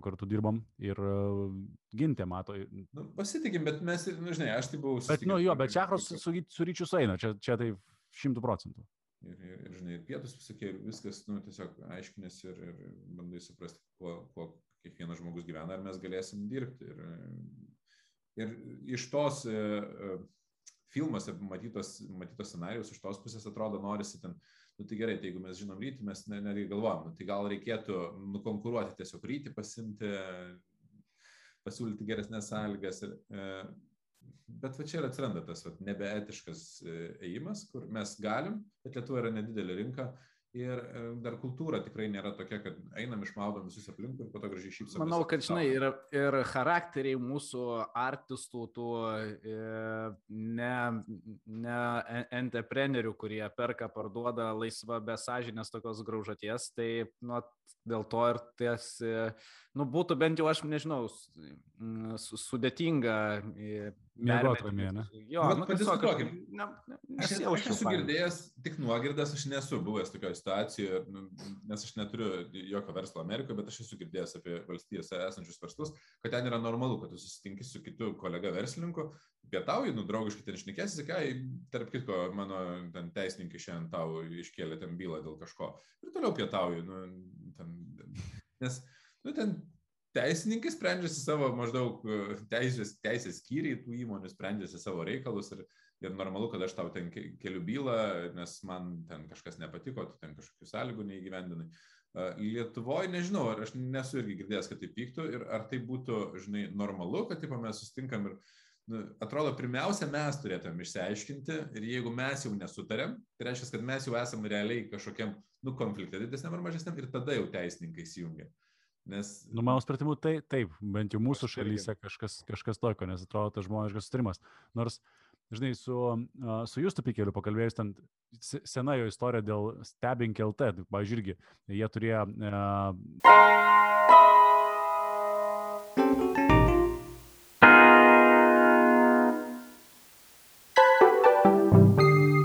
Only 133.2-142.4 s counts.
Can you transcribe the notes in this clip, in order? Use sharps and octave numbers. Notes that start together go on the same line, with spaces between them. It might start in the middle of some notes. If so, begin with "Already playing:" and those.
G#3 F5 A#5 C6
D#5 E5 B5
C4 C#4 G4 A4 C5 G5
F#4 A4
C#4 A5
A1 B2 D#4 G4 A#5 D6
F4
B3 D#4 F4 G#4 A#4
C5 A5 B5 F#6 G#6 B6
F#4 G4 A4 B4
B4 D5 G5 A5
G3 E4 G4
G#2 C3 E3 G3
D3 G4 D#6 C7